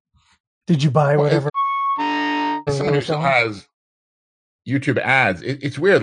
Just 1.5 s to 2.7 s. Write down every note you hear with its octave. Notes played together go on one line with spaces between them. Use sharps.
C#6
D3 A#5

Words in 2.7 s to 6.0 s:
as someone who still has YouTube ads, it, it's weird.